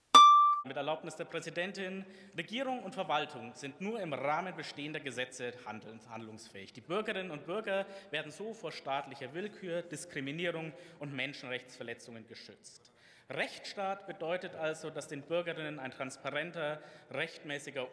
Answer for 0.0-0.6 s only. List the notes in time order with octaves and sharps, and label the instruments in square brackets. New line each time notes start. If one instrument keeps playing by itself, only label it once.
[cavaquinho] D6